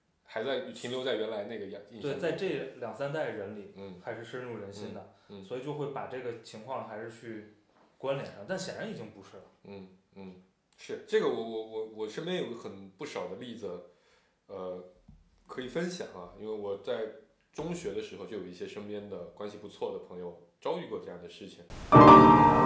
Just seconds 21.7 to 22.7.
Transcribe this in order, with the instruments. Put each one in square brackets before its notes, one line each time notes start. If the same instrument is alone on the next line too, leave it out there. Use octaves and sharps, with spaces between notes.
[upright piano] D#2 D3 G3 A#3 D#4 D6
C6
A#5 D6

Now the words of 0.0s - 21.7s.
还在停留在原来那个样对，在这两三代人里嗯还是深入人心的，所以就会把这个情况还是去关联上，但显然已经不是了。嗯嗯，是这个我我我我身边有个很不少的例子，呃，可以分享啊，因为我在中学的时候就有一些身边的关系不错的朋友遭遇过这样的事情。